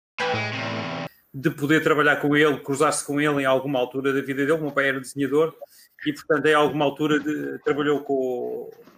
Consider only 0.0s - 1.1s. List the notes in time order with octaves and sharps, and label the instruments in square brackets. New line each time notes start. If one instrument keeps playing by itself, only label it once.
[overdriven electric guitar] A2 E3 [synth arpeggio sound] B4 G5 G#5
[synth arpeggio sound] A2 [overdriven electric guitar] G#3
[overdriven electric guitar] E2 C3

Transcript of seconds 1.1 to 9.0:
de poder trabalhar com ele, cruzar-se com ele em alguma altura da vida dele. O meu pai era desenhador e, portanto, em alguma altura de, trabalhou com,